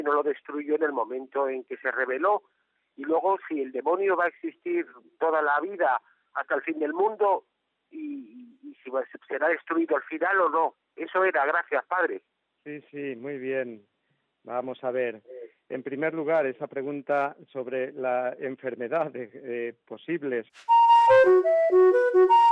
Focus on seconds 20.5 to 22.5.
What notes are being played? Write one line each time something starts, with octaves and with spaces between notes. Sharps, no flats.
A#5
A#5
C5
F#4
E5
F#4
B4
F#4
A#5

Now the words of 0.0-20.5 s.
y no lo destruyó en el momento en que se reveló. Y luego, si el demonio va a existir toda la vida hasta el fin del mundo, y, si será destruido al final o no. Eso era, gracias, Padre. Sí, sí, muy bien. Vamos a ver. En primer lugar, esa pregunta sobre la enfermedad, eh, posibles